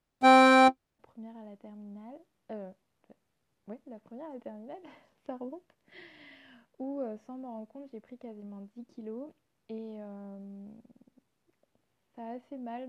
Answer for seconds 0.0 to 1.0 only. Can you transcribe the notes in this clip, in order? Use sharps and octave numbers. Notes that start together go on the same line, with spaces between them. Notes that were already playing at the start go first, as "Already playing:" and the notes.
C4 G5